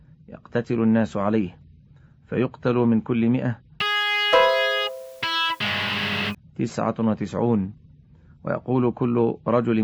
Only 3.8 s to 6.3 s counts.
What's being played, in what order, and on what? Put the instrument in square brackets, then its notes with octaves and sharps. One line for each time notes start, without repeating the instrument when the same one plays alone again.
[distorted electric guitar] G#4
[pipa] B4 C5 E5
[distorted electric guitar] E4
G2 G#3